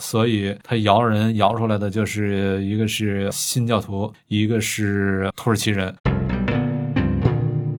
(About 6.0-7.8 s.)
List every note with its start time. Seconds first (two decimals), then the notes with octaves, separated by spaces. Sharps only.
6.05 F1 C2 F#2
6.29 B1 G3
6.51 A#2 D3 B3
6.96 C#2 G2 F3 C4
7.25 A#2 D3 D#3